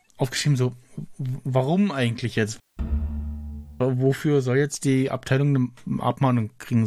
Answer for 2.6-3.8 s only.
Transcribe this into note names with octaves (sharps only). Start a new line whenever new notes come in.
D2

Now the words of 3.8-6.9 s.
Wofür soll jetzt die Abteilung eine Abmahnung kriegen?